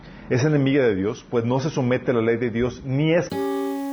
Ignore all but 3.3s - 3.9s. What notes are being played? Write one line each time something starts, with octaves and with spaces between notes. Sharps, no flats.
C#4 G4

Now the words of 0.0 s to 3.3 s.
es enemiga de Dios, pues no se somete a la ley de Dios ni es